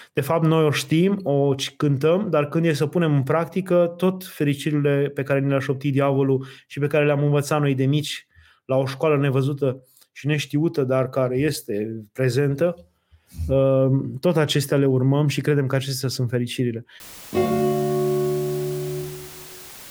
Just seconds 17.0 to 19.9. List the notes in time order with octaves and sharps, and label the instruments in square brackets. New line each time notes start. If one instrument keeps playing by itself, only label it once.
[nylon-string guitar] D2 F#4 F5